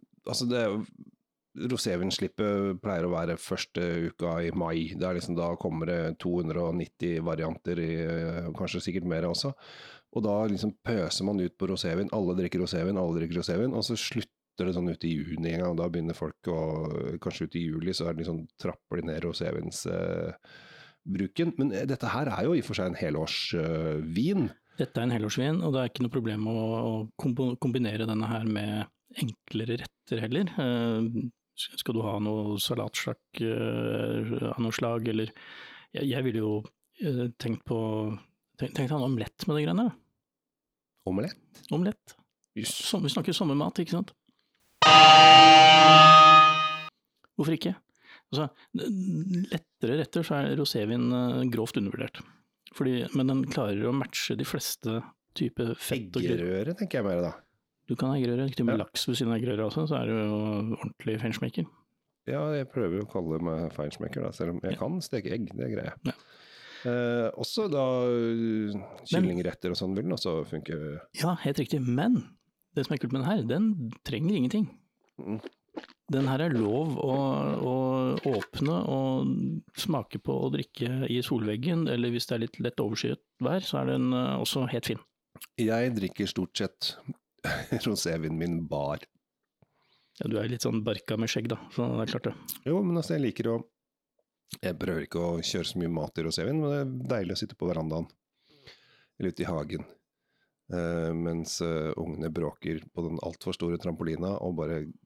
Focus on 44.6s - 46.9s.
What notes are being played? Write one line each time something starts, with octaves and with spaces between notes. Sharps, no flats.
D#5 G5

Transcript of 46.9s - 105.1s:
Hvorfor ikke? Altså, lettere retter så er rosévin grovt undervurdert. Fordi, men den klarer å matche de fleste typer fett. Eggerøre tenker jeg mer da. Du kan ha eggerøre. Til og med ja. laks ved siden av eggerøre også, så er du jo ordentlig feinschmecker. Ja, jeg prøver jo å kalle meg feinschmecker, da, selv om jeg ja. kan steke egg. Det greier jeg. Ja. Eh, også da kyllingretter og sånn vil den også funke? Ja, helt riktig. Men det som er kult med den her, den trenger ingenting. Mm. Den her er lov å, å, åpne og smake på og drikke i solveggen, eller hvis det er litt lett overskyet vær, så er den eh, også helt fin. Jeg drikker stort sett rosévinen min bar. Ja, du er litt sånn barka med skjegg, da, så det er klart det. Jo, men altså, jeg liker å Jeg prøver ikke å kjøre så mye mat i rosévin, men det er deilig å sitte på verandaen eller ute i hagen. Uh, mens uh, ungene bråker på den altfor store trampolina, og bare